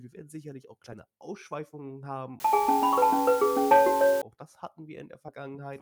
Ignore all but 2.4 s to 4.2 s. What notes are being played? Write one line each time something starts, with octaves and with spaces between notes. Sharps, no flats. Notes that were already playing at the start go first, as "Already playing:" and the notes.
A5
G#4 G#5
C#4 A5
C#4 B5
C#6
B4 A5
C#4
B4
G#4
C#4
C#5 A5
F#4
C#5